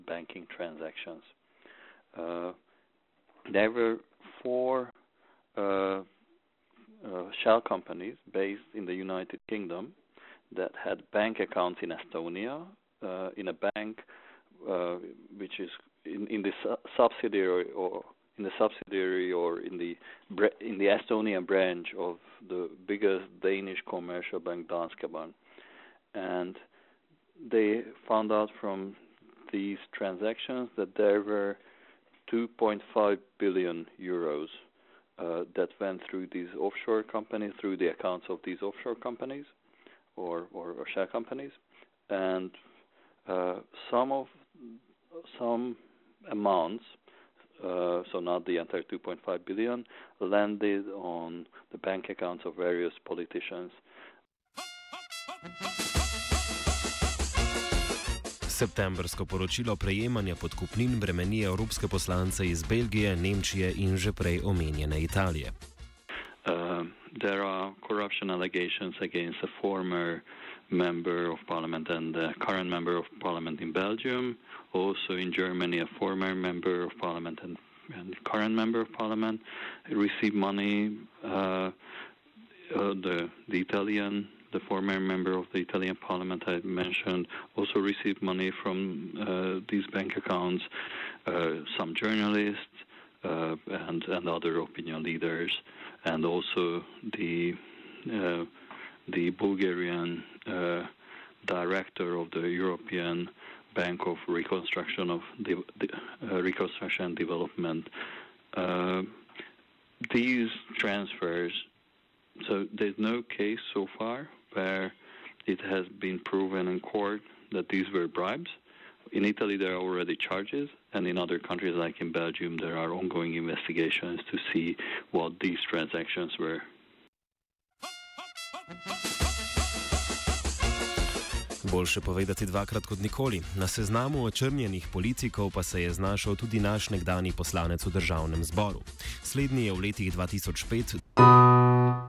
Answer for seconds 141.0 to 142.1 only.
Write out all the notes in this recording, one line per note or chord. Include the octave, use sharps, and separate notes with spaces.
B2 B5 D#6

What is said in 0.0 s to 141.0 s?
banking transactions. Uh, there were four uh, uh, shell companies based in the United Kingdom that had bank accounts in Estonia, uh, in a bank uh, which is in, in the su- subsidiary or in the subsidiary or in the in the Estonian branch of the biggest Danish commercial bank Danske Bank, and they found out from these transactions that there were 2.5 billion euros uh, that went through these offshore companies, through the accounts of these offshore companies or, or, or shell companies, and some of some amounts, uh, so not the entire 2.5 billion, landed on the bank accounts of various politicians. Septembrsko poročilo prejemanja podkupnin bremeni evropske poslance iz Belgije, Nemčije in že prej omenjene Italije. Uh, there are corruption allegations against a former member of parliament and current member of parliament in Belgium. Also in Germany, a former member of parliament and, and current member of parliament received money. Uh, uh, the the Italian, the former member of the Italian parliament I mentioned, also received money from uh, these bank accounts. Uh, some journalists uh, and and other opinion leaders, and also the the Bulgarian uh, director of the European Bank of Reconstruction of De- uh, Reconstruction and Development. Uh, these transfers, so there's no case so far where it has been proven in court that these were bribes. In Italy, there are already charges, and in other countries, like in Belgium, there are ongoing investigations to see what these transactions were. Oh. Boljše povedati dvakrat kot nikoli. Na seznamu očrnjenih politikov pa se je znašel tudi naš nekdani poslanec v državnem zboru. Slednji je v letih 2005,